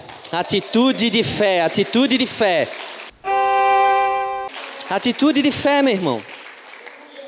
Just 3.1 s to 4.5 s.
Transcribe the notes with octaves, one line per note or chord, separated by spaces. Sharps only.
G4 C5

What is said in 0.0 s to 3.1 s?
Atitude de fé, atitude de fé.